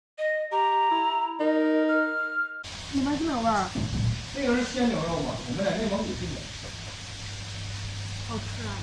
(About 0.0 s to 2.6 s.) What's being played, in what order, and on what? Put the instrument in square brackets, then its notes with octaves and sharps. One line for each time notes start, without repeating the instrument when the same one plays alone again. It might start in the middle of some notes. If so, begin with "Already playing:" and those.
[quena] D#5
[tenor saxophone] G4 [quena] A#5
[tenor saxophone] E4
[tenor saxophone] D#4 [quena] A#4
[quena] F6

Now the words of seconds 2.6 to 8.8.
里面这么有味儿？这个是鲜牛肉嘛，我们在内蒙古进的。好吃啊！